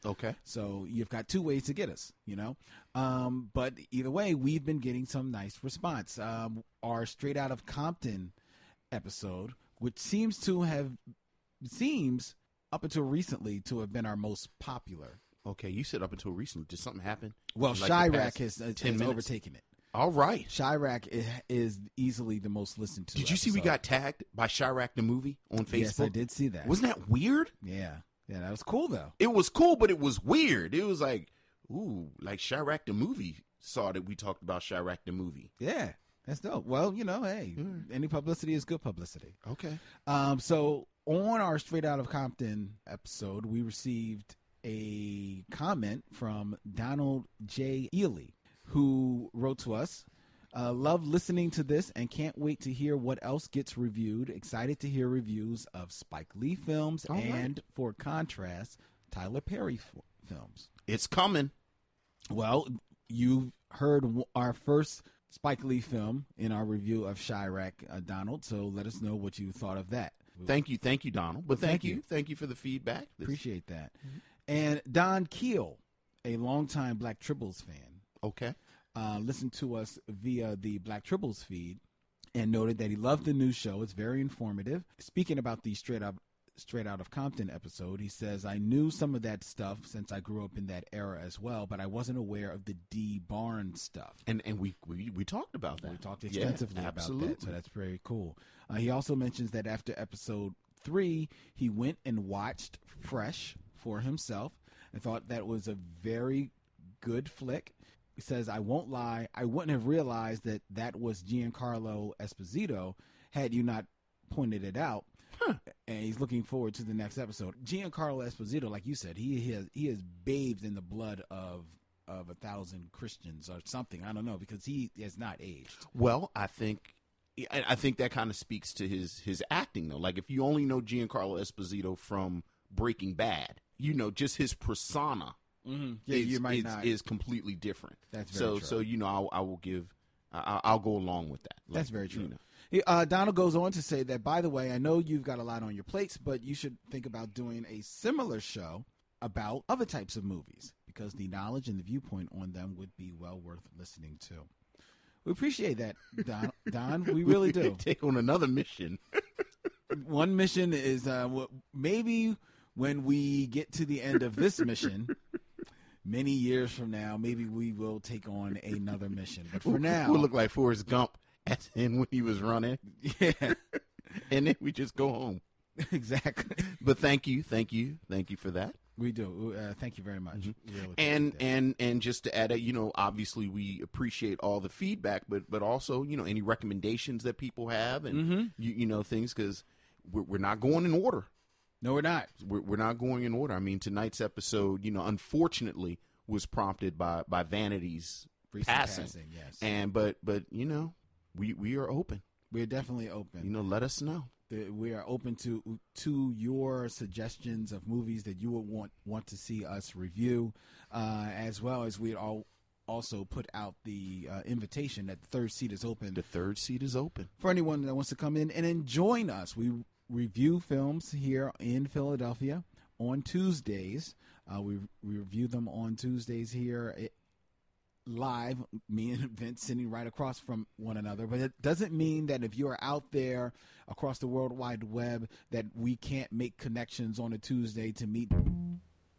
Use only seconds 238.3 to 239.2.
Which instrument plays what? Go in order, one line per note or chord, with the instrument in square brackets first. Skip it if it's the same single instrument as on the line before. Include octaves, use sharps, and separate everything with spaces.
[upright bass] F2
C#3
F3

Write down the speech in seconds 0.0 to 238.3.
Okay. So you've got two ways to get us, you know. Um, but either way, we've been getting some nice response. Um, our Straight Out of Compton episode, which seems to have seems up until recently to have been our most popular. Okay. You said up until recently, did something happen? Well, Like Chi-Raq has, has 10 overtaken it. All right. Chi-Raq is, is easily the most listened to. Did you see we got tagged by Chi-Raq the movie on Facebook? Yes, I did see that. Wasn't that weird? yeah, yeah, that was cool though. It was cool, but it was weird. It was like, ooh, like Chi-Raq the movie saw that we talked about Chi-Raq the movie. Yeah, that's dope. Well, you know, hey, any publicity is good publicity. Okay. Um, so on our Straight Out of Compton episode, we received a comment from Donald J. Ely, who wrote to us. Uh, love listening to this and can't wait to hear what else gets reviewed. Excited to hear reviews of Spike Lee films All right. and, for contrast, Tyler Perry f- films. It's coming. Well, you heard w- our first Spike Lee film in our review of Chi-Raq uh, Donald, so let us know what you thought of that. Thank you, thank you, Donald. But thank, Thank you. you. thank you for the feedback. This- Appreciate that. And Don Keel, a longtime Black Tribbles fan, Okay. Uh, listened to us via the Black Tribbles feed and noted that he loved the new show. It's very informative. Speaking about the straight up straight out of Compton episode, he says, I knew some of that stuff since I grew up in that era as well, but I wasn't aware of the Dee Barnes stuff. And and we we, we talked about that. We talked Yeah, extensively about that, so that's very cool. Uh, he also mentions that after episode three, he went and watched Fresh for himself and thought that was a very good flick. He says, "I won't lie, I wouldn't have realized that that was Giancarlo Esposito had you not pointed it out." And he's looking forward to the next episode. Giancarlo Esposito, like you said, he has he is bathed in the blood of of a thousand Christians or something. I don't know because he has not aged. Well, I think I think that kind of speaks to his his acting though. Like if you only know Giancarlo Esposito from Breaking Bad. You know, just his persona Yeah, is, you might is, not. is completely different. That's very so true. so you know I, I will give I, I'll go along with that. Like, That's very you true. know. He- Uh, Donald goes on to say that, by the way, I know you've got a lot on your plates, but you should think about doing a similar show about other types of movies because the knowledge and the viewpoint on them would be well worth listening to. We appreciate that, Don. Don, we really do. Take on another mission. One mission is uh, maybe when we get to the end of this mission, many years from now, maybe we will take on another mission. But for now, we'll look like Forrest Gump as in when he was running, yeah, and then we just go home. exactly. But thank you, thank you, thank you for that. We do. Uh, thank you very much. Mm-hmm. and and and just to add, a, you know, obviously we appreciate all the feedback, but but also you know any recommendations that people have, and Mm-hmm. you you know things because we're we're not going in order. No, we're not. We're we're not going in order. I mean, tonight's episode, you know, unfortunately was prompted by by Vanity's Recent passing. passing, yes. and but but you know we we are open. We're definitely open. You know, let us know. The- we are open to to your suggestions of movies that you would want want to see us review, uh, as well as we all also put out the uh, invitation that the third seat is open The third seat is open. for anyone that wants to come in and then join us. We review films here in Philadelphia on Tuesdays. Uh, we, we review them on Tuesdays here eh, live, me and Vince sitting right across from one another. But it doesn't mean that if you are out there across the World Wide Web that we can't make connections on a Tuesday to meet